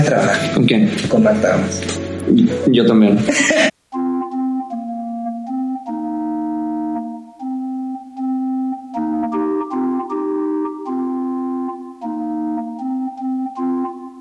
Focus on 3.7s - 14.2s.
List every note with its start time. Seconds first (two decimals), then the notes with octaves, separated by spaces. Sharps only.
3.93 C4 F4
4.32 C4
4.71 A#3
5.48 C4
5.87 A#3 D#4
7.41 C4
8.18 C4
8.95 A#3 D#4
9.33 D#4 G4
9.72 C4 F4
10.10 D#4 G4
10.87 C4 F4
12.02 A#3 D#4
12.80 C4
13.19 C4
13.57 C4 F4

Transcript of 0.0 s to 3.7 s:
trabajar? ¿Con quién? Con McDonald's. Yo también.